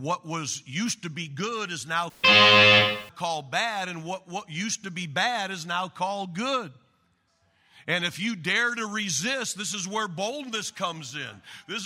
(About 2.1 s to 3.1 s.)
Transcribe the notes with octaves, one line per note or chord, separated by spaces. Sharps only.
G#3 C5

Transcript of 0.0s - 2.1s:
what was used to be good is now